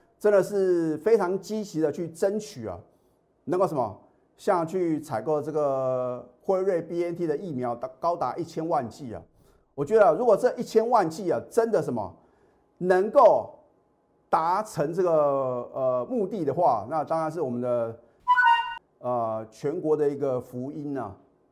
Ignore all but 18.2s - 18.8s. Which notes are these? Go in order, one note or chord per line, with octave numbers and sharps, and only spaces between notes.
B5
F#6
A#5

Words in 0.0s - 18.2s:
真的是非常积极的去争取啊，能够什么，像去采购这个辉瑞 B N T 的疫苗，高达一千万剂啊。我觉得如果这一千万剂啊，真的什么能够达成这个呃目的的话，那当然是我们的